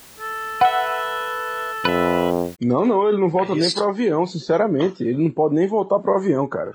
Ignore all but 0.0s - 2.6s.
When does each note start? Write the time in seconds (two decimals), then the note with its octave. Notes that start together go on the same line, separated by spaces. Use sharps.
0.20 A4
0.61 B4 E5 F#5
1.85 F2 B4 E5